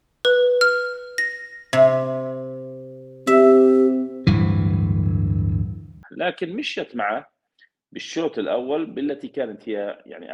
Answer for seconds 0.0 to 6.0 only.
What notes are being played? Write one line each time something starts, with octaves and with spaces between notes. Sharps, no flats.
B4
F6
A#6
C3
C4 G4 E5
D1 G2 E3